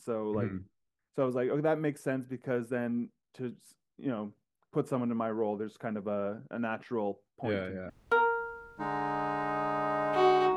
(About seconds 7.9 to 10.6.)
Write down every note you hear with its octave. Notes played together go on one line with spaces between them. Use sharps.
A#4
D3 G#3 D#4
F#4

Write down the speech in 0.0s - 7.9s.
So like, Mhm. so I was like, oh, that makes sense because then to you know put someone in my role, there's kind of a a natural point Yeah, to yeah.